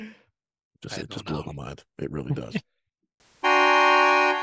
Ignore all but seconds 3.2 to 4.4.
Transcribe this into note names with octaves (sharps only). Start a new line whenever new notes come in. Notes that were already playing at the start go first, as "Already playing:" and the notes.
D4 F#4 G5 G#5 A#5 C6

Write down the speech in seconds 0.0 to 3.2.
Just I it just don't blows my mind. It really does.